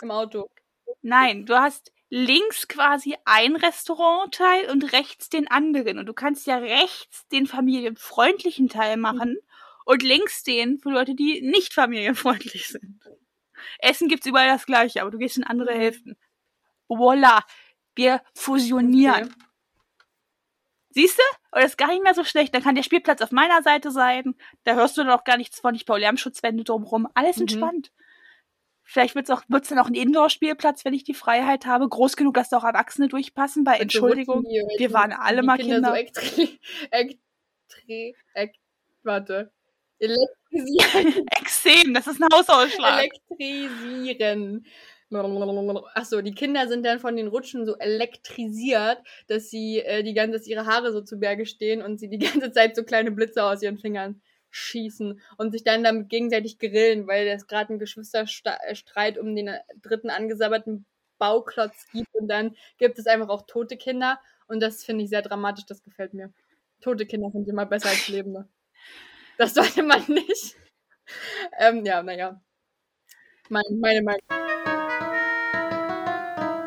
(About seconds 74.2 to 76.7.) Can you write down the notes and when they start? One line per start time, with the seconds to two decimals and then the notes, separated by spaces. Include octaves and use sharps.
74.30 E4 C#5
74.47 D#5
74.65 D#4 C#5
74.88 B4
75.01 E4
75.12 A#4
75.54 E4
75.71 E4
75.89 F#4
76.06 F4
76.37 D#4 E4